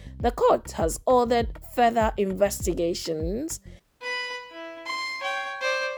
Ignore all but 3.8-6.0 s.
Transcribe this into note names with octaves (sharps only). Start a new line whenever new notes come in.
B4 B5
E4
C6
C#5 G5
C5 D5